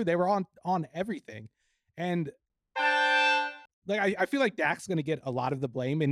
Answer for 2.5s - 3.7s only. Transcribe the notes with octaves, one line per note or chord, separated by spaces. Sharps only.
D4 C5 G5 A5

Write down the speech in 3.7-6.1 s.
like I, I feel like Dak's going to get a lot of the blame, and